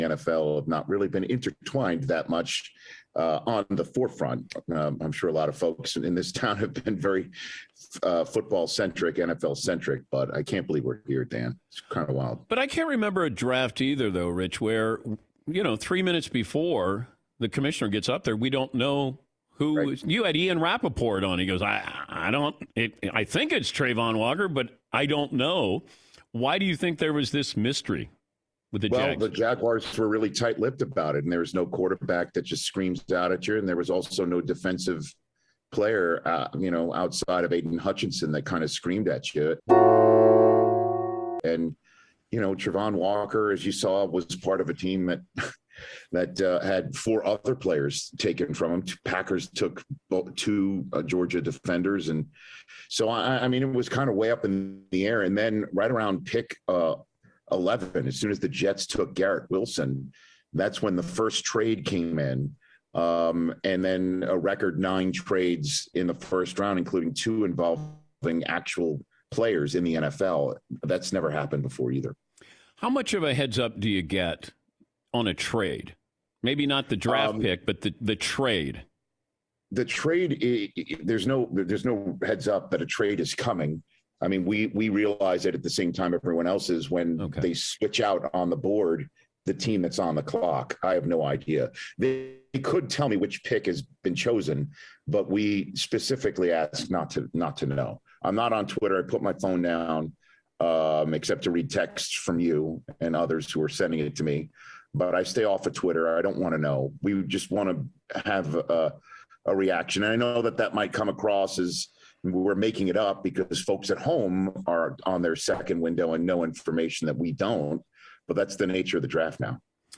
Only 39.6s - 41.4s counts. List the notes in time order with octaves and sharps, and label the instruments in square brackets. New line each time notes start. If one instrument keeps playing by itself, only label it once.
[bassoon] A2 [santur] F4 F#4 A#5